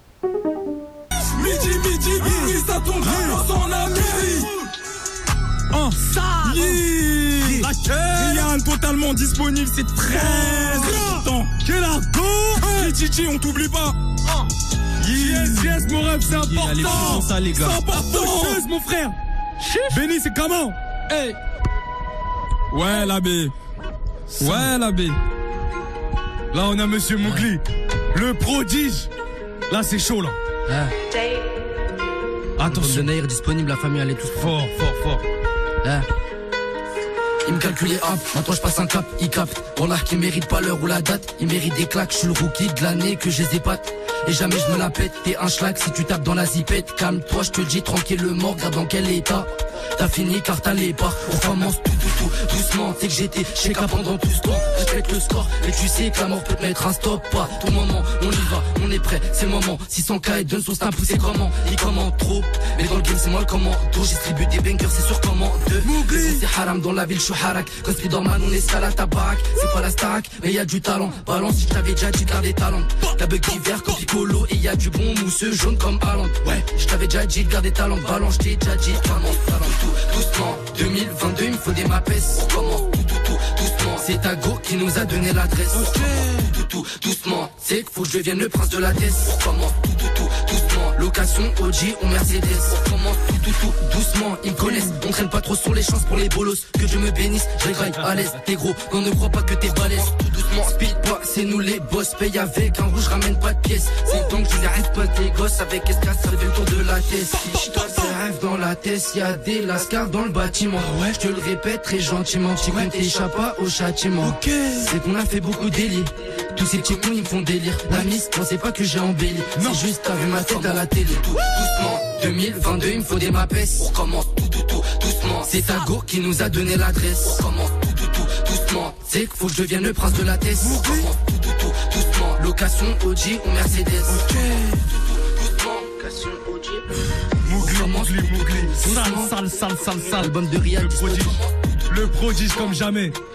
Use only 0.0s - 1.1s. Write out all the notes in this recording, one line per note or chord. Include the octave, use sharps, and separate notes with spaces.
F#4
G#4
D#4
G4
D4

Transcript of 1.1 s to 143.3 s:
Midi, midi, minuit, ça tourne grave l'os en ami. 1. Rien totalement disponible, c'est très important. Quel argot hey. On t'oublie pas. Yes, yes, mon rêve, c'est important. C'est important, mon frère. Béni, c'est comment? Hey Ouais, l'abbé. Ouais, l'abbé. Là, on a Monsieur Mougli. Le prodige. Là, c'est chaud, là. Attention. disponible, la famille, allez tous fort, fort, fort. Hein? Il me calculait hop, maintenant je passe un cap, il capte. Wallah qui mérite pas l'heure ou la date, il mérite des claques, je suis le rookie de l'année que je les. Et jamais je me la pète, t'es un schlag si tu tapes dans la zipette. Calme-toi, je te dis tranquille le mort, regarde dans quel état. T'as fini car t'as les barres, on commence tout, tout, doucement. C'est que j'étais chez K pendant tout ce temps. Respecte le score, et tu sais que la mort peut te mettre un stop. Pas tout moment, on y va, on est prêt, c'est le moment. 600k et donne son stamp, poussé comment? Il commande trop, mais dans le game c'est moi le commando. Je distribue des bangers, c'est sur commande. C'est haram dans la ville, je suis harak. Comme Spiderman, on escalade ta baraque. C'est pas la stack, mais y a du talent. Balance, si je t'avais déjà dit, garde des talents. La bug vert comme Piccolo, et y a du bon mousseux jaune comme Haaland. Ouais, je t'avais déjà dit, garde des talents. Balance, je t'ai déjà dit, commence, talent, tout, doucement. 2022, il me faut des mapes. On commence, tout, tout, tout, doucement. C'est ta go qui nous a donné l'adresse. Tout, tout, tout, doucement. C'est qu'il faut que je devienne le prince de la tête. On commence, tout, tout, tout, doucement. Location, OG ou Mercedes. On commence, tout, tout, tout, doucement. Ils me connaissent, on traîne pas trop sur les chances pour les bolos. Que Dieu me bénisse, je graille à l'aise. T'es gros, non, ne crois pas que t'es balèze. Tout doucement, speed pas, c'est nous les boss. Paye avec un rouge, ramène pas de pièces. C'est donc je les arrête pas tes gosses avec escasse, ça fait le tour de la tête. Si je rêve dans la tête, y a des lascars dans le bâtiment. Ouais, je te le répète très gentiment. Tu comptes t'échappes pas au châtiment. C'est qu'on a fait beaucoup d'élite. Tous ces petits cons ils me font délire La miss, non c'est pas que j'ai embelli C'est juste t'as vu ma tête à la télé Tout. Doucement 2022 il me faut des mapes On recommence tout tout tout doucement. C'est ta go qui nous a donné l'adresse. On recommence tout tout tout doucement. C'est qu'il faut que je devienne le prince de la tête. On recommence tout tout tout doucement. Location OG ou Mercedes. Ok. Doucement. Location OG Mougli, Mougli, Mougli. Sale, Doucement. sale, sale, sale, sale. Album de Riyad Le prodige. Le prodige comme jamais.